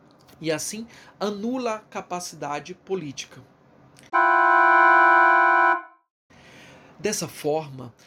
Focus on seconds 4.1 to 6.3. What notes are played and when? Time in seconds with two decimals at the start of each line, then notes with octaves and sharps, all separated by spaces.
4.13 E4 F4 F#5 G5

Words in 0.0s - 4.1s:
e assim anula a capacidade política.